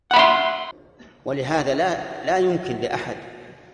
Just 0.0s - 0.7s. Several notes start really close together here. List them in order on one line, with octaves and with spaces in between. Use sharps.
F#5 B5 E5 C6